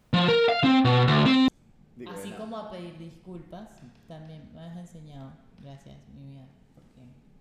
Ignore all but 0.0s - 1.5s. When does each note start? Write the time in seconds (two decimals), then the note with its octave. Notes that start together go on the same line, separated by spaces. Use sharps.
0.13 F3
0.28 A#4
0.49 F5
0.64 C4
0.85 B2
1.08 D2
1.26 C4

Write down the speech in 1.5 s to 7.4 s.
Digo, Así como a pedir disculpas, también me has enseñado. Gracias, mi vida. Porque